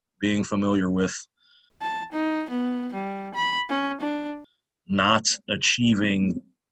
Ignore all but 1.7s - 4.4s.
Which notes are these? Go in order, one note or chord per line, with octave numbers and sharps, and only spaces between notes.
A5
D#4
B3
G3
B5
C#4
D4